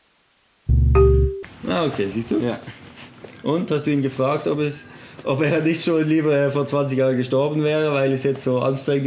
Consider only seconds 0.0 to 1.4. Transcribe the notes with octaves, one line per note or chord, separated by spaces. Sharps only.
C#2 A#2
G4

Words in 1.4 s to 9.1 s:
Ah, okay, siehst du? Ja. Und hast du ihn gefragt, ob, es, ob er nicht schon lieber vor 20 Jahren gestorben wäre, weil es jetzt so anstrengend